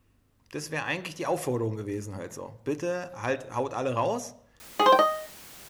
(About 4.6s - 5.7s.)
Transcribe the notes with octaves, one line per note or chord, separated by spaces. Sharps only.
G#4
C5
G5
D#5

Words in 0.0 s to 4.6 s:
Das wäre eigentlich die Aufforderung gewesen halt so. Bitte halt, haut alle raus.